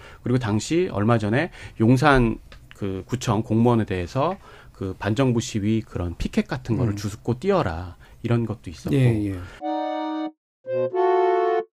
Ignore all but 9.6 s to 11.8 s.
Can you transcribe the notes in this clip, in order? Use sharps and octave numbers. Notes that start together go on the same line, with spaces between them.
D#4 D5 F#5
B2 C5
F4 F#4 A4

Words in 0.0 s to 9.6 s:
그리고 당시 얼마 전에 용산 그 구청 공무원에 대해서 그 반정부 시위 그런 피켓 같은 거를 음. 주습고 띄어라 이런 것도 있었고 예, 예.